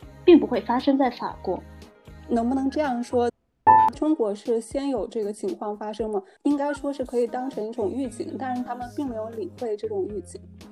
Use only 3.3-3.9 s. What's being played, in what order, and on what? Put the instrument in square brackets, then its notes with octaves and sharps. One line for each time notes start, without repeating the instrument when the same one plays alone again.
[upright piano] A5 B5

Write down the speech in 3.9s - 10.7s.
中国是先有这个情况发生吗？应该说是可以当成一种预警，但是他们并没有理会这种预警。